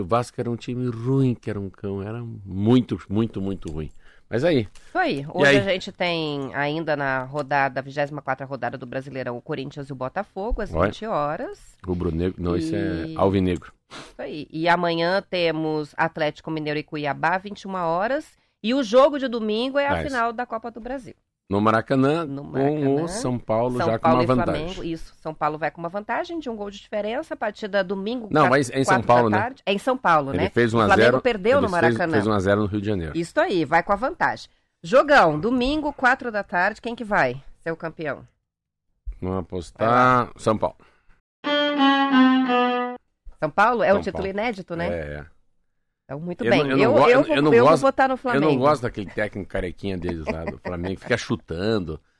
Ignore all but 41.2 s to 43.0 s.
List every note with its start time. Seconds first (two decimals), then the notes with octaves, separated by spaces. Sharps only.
41.44 D4
41.78 C#4
42.12 C4
42.46 B3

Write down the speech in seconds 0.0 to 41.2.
O Vasco era um time ruim, que era um cão. Era muito, muito, muito ruim. Mas aí, aí. Hoje aí? a gente tem ainda na rodada, 24 rodada do Brasileirão, o Corinthians e o Botafogo, às Olha. 20 horas. rubro-negro. Não, isso é E- alvinegro. Isso aí. E amanhã temos Atlético Mineiro e Cuiabá, 21 horas. E o jogo de domingo é a final da Copa do Brasil. No Maracanã, No com Maracanã. o São Paulo São já com Paulo uma e vantagem. Flamengo. Isso. São Paulo vai com uma vantagem de um gol de diferença. A partida domingo. Não, quatro- mas é em São quatro Paulo, né? É em São Paulo, Ele né? fez 1 o a Flamengo 0 perdeu ele no Maracanã. Fez 1 a 0 no Rio de Janeiro. Isso aí, vai com a vantagem. Jogão, domingo, 4 da tarde, quem que vai ser o campeão? Vamos apostar São Paulo.